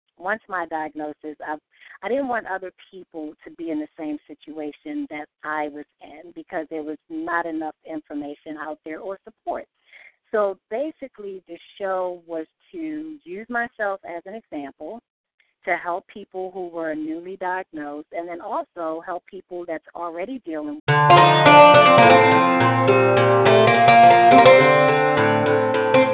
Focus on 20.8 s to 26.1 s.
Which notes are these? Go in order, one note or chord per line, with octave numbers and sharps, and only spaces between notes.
D3
F4
F3 D#4
F3 D4
A3 D4
C4
A2 A#3
C4
F3
A#2
G3
A#2
A#2 A3
A#3
A#2
A#3
F3
A#3
G3 C4
A#3
C4
D3
D3
A2
A2
A2
C4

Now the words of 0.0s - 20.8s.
once my diagnosis, I've, I didn't want other people to be in the same situation that I was in because there was not enough information out there or support. So basically, the show was to use myself as an example to help people who were newly diagnosed and then also help people that's already dealing